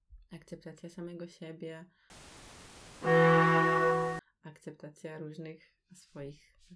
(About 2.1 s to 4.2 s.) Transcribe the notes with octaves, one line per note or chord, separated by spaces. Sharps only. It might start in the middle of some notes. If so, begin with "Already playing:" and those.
E3 F#4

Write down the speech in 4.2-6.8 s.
akceptacja różnych swoich